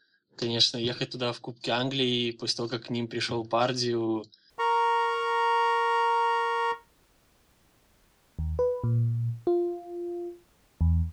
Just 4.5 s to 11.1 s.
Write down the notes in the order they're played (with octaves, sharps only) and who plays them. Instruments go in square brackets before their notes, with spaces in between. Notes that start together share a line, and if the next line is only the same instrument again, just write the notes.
[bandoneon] A#4 A#5 C#6
[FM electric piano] D#2
B4
A#2
F4
E2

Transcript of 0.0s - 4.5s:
конечно, ехать туда в Кубке Англии, после того, как к ним пришел Пардию,